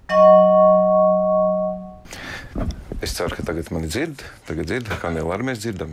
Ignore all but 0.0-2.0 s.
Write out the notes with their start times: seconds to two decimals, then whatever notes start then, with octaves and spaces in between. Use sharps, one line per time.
0.09 F#3 D#5 F#5 C#6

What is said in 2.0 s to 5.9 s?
Es ceru, ka tagad mani dzird. Tagad dzird, kā jau arī mēs dzirdam.